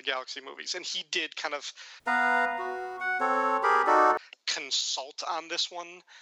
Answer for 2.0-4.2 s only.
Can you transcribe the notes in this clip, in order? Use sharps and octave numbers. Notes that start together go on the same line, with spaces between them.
B3 B4 F5 A#5
F#4
F#5
C4 A4 C#5
G4 G#4 A#4 B5
D#4 F#4 A4 D5